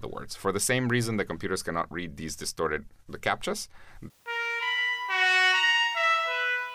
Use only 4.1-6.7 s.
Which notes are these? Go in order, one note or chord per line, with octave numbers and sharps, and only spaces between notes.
A#4
B5
F#4
A#5
E5
B4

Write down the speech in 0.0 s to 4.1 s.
the words. For the same reason, the computers cannot read these distorted the captchas.